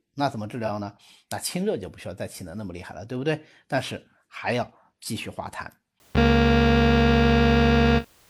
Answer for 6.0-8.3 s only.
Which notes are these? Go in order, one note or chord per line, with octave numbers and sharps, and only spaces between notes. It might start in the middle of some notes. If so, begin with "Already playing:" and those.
C#2 A#3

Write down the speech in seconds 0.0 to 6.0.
那怎么治疗呢？那清热就不需要再清的那么厉害了，对不对？但是还要继续化痰。